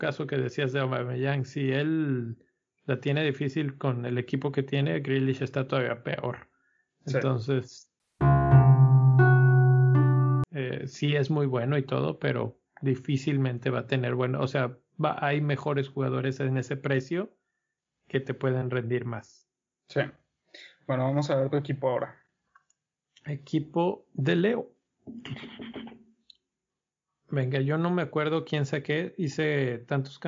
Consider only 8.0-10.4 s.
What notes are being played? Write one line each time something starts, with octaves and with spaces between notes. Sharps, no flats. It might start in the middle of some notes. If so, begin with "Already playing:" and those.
C#2
C3
F#4
D4